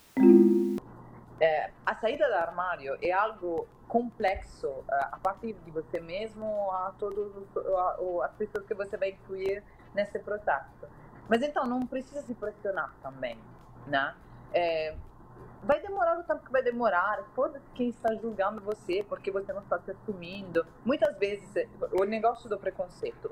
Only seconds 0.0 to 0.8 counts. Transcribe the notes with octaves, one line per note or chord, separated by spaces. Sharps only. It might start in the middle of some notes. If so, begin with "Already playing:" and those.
G#3 B3 C4 E4 F4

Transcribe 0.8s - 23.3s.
é, a saída do armário é algo complexo é, a partir de você mesmo a todas as pessoas que você vai incluir nesse processo. Mas então não precisa se pressionar também, né? É, vai demorar o tempo que vai demorar. Foda quem está julgando você porque você não está se assumindo. Muitas vezes, o negócio do preconceito.